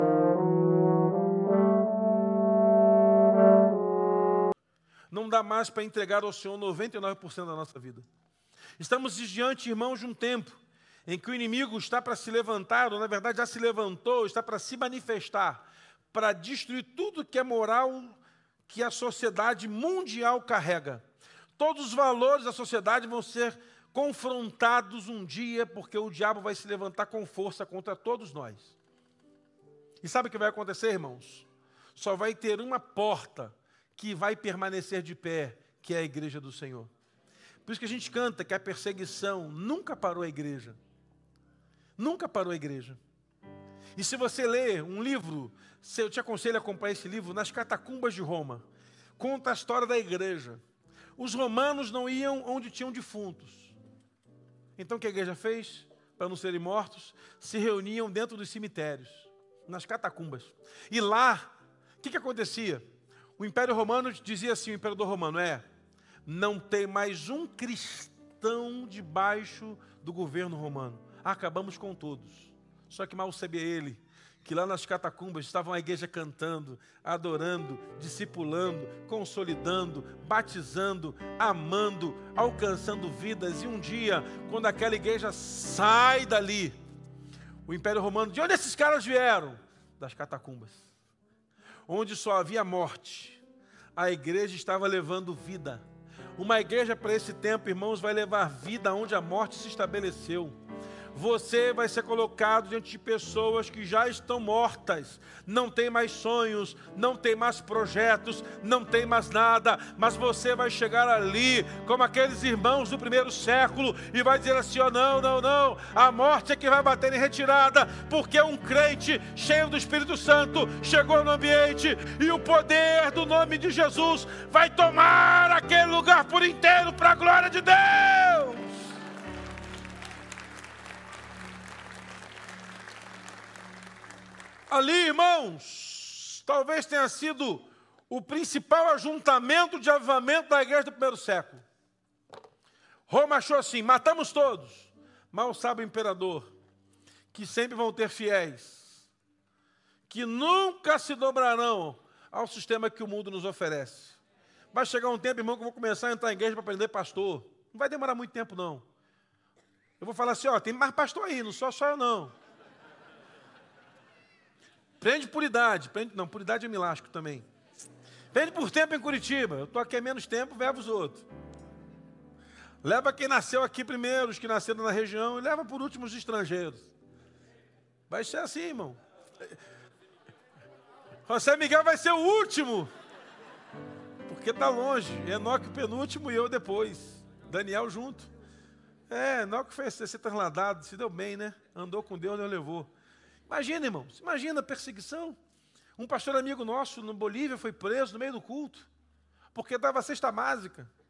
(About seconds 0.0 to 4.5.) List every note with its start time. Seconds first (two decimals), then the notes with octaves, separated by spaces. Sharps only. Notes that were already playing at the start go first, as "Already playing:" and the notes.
Already playing: D#3 F3
0.35 E3 F#3
1.10 F3 G3
1.47 G3 A3
1.84 G3 A3
3.33 G3 A3
3.70 F#3 G#3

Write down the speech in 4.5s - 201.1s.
não dá mais para entregar ao Senhor 99% da nossa vida. Estamos diante, irmãos, de um tempo em que o inimigo está para se levantar, ou na verdade já se levantou, está para se manifestar, para destruir tudo que é moral que a sociedade mundial carrega. Todos os valores da sociedade vão ser confrontados um dia, porque o diabo vai se levantar com força contra todos nós. E sabe o que vai acontecer, irmãos? Só vai ter uma porta que vai permanecer de pé, que é a igreja do Senhor. Por isso que a gente canta que a perseguição nunca parou a igreja. Nunca parou a igreja. E se você ler um livro, eu te aconselho a comprar esse livro, Nas Catacumbas de Roma. Conta a história da igreja. Os romanos não iam onde tinham defuntos. Então o que a igreja fez? Para não serem mortos, se reuniam dentro dos cemitérios, nas catacumbas. E lá, o que, que acontecia? O Império Romano dizia assim: o imperador romano é, não tem mais um cristão debaixo do governo romano. Acabamos com todos. Só que mal sabia ele que lá nas catacumbas estavam a igreja cantando, adorando, discipulando, consolidando, batizando, amando, alcançando vidas. E um dia, quando aquela igreja sai dali, o Império Romano, de onde esses caras vieram? Das catacumbas onde só havia morte, a igreja estava levando vida. Uma igreja para esse tempo, irmãos, vai levar vida onde a morte se estabeleceu você vai ser colocado diante de pessoas que já estão mortas, não tem mais sonhos, não tem mais projetos, não tem mais nada, mas você vai chegar ali, como aqueles irmãos do primeiro século, e vai dizer assim: oh, não, não, não, a morte é que vai bater em retirada, porque um crente cheio do Espírito Santo chegou no ambiente e o poder do nome de Jesus vai tomar aquele lugar por inteiro para a glória de Deus. Ali, irmãos, talvez tenha sido o principal ajuntamento de avivamento da igreja do primeiro século. Roma achou assim: matamos todos. Mal sabe o imperador que sempre vão ter fiéis, que nunca se dobrarão ao sistema que o mundo nos oferece. Vai chegar um tempo, irmão, que eu vou começar a entrar em igreja para aprender pastor. Não vai demorar muito tempo, não. Eu vou falar assim: ó, tem mais pastor aí, não sou só eu, não. Prende por idade. Prende, não, por idade eu me lasco também. Prende por tempo em Curitiba. Eu estou aqui há menos tempo, leva os outros. Leva quem nasceu aqui primeiro, os que nasceram na região, e leva por último os estrangeiros. Vai ser assim, irmão. José Miguel vai ser o último. Porque está longe. Enoque o penúltimo e eu depois. Daniel junto. É, Enoque foi ser trasladado, se deu bem, né? Andou com Deus, Deus levou. Imagina, irmãos, imagina a perseguição. Um pastor amigo nosso no Bolívia foi preso no meio do culto, porque dava cesta básica.